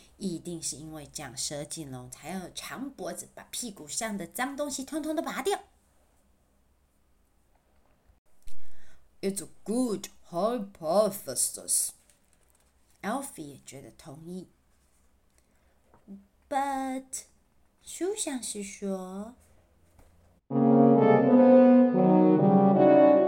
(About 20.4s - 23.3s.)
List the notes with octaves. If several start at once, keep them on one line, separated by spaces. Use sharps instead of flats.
C#3 A#3 C4
C3 G3 G#3 A#3 D4 A4
B3 C5
D#3 F#3
C#3 G3
C#4 D#4 E4 F#4 D5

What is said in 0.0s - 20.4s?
一定是因为这样，蛇颈龙才要有长脖子，把屁股上的脏东西通通都拔掉。It's a good hypothesis. Alfie 也觉得同意。But，书上是说。